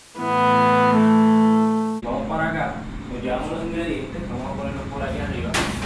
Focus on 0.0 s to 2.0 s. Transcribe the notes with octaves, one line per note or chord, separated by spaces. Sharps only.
A2 E3 B3
A3